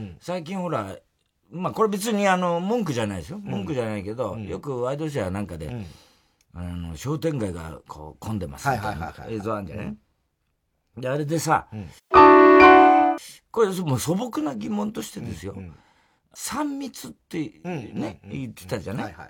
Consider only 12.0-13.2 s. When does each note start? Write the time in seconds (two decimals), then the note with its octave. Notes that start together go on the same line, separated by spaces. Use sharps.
12.14 D4 E4 F#4 A5 D6 D#6
12.60 F#5 C6 F#6 D7